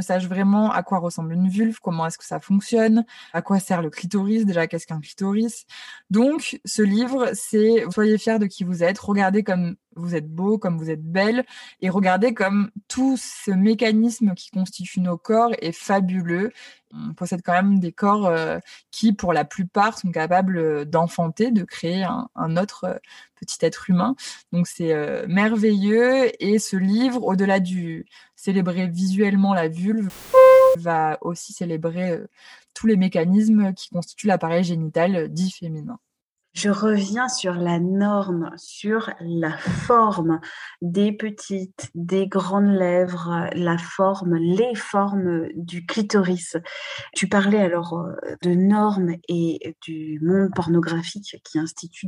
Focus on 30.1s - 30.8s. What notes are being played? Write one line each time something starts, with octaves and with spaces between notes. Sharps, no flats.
C5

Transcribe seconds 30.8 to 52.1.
va aussi célébrer tous les mécanismes qui constituent l'appareil génital dit féminin. Je reviens sur la norme, sur la forme des petites, des grandes lèvres, la forme, les formes du clitoris. Tu parlais alors euh, de normes et du monde pornographique qui institue